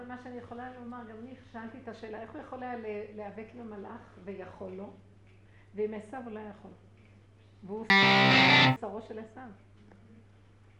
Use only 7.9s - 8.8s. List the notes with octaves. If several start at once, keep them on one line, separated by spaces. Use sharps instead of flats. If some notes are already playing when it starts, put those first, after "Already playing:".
Already playing: G3
C3
F#3 C4
D4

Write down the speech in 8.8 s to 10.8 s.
שרו של עשו.